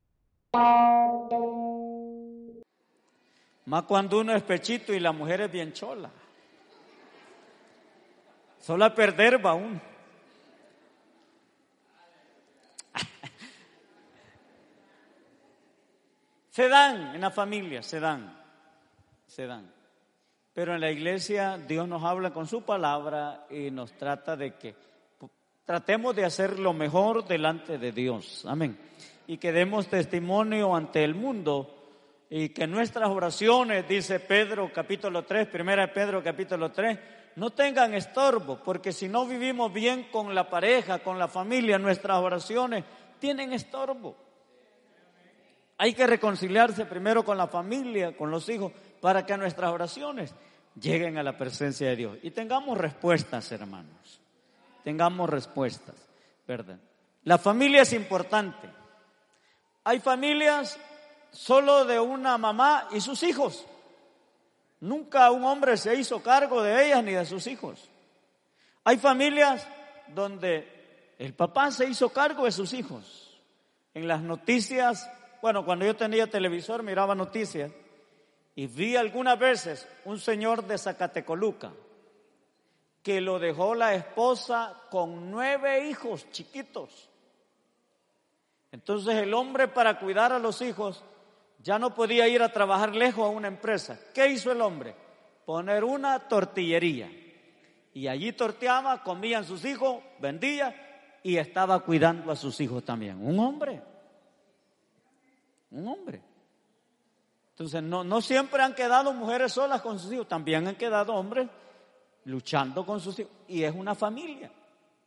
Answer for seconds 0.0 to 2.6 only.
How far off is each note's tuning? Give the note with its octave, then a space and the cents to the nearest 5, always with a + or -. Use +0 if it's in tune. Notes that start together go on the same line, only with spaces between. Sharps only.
A#3 +35
A#3 +5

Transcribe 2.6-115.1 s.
Más cuando uno es pechito y la mujer es bien chola. Solo a perder va uno. Se dan en la familia, se dan, se dan. Pero en la iglesia Dios nos habla con su palabra y nos trata de que tratemos de hacer lo mejor delante de Dios. Amén. Y que demos testimonio ante el mundo y que nuestras oraciones, dice Pedro capítulo 3, primera Pedro capítulo 3, no tengan estorbo, porque si no vivimos bien con la pareja, con la familia, nuestras oraciones tienen estorbo. Hay que reconciliarse primero con la familia, con los hijos, para que nuestras oraciones lleguen a la presencia de Dios. Y tengamos respuestas, hermanos. Tengamos respuestas, ¿verdad? La familia es importante. Hay familias solo de una mamá y sus hijos. Nunca un hombre se hizo cargo de ellas ni de sus hijos. Hay familias donde el papá se hizo cargo de sus hijos. En las noticias bueno, cuando yo tenía televisor miraba noticias y vi algunas veces un señor de Zacatecoluca que lo dejó la esposa con nueve hijos chiquitos. Entonces el hombre para cuidar a los hijos ya no podía ir a trabajar lejos a una empresa. ¿Qué hizo el hombre? Poner una tortillería. Y allí torteaba, comían sus hijos, vendía y estaba cuidando a sus hijos también. Un hombre un hombre. Entonces, no, no siempre han quedado mujeres solas con sus hijos, también han quedado hombres luchando con sus hijos. Y es una familia.